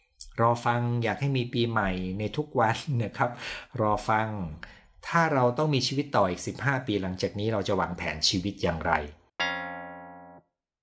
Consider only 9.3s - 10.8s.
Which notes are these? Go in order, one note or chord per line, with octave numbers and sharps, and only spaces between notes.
F2 C#4 F5 A#5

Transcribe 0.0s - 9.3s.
รอฟังอยากให้มีปีใหม่ในทุกวันนะครับรอฟัง ถ้าเราต้องมีชีวิตต่ออีก 15 ปีหลังจากนี้เราจะวางแผนชีวิตอย่างไร